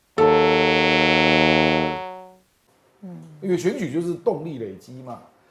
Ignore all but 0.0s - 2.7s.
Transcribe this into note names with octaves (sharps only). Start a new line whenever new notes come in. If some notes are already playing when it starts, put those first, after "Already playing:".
D#2 F#3 A4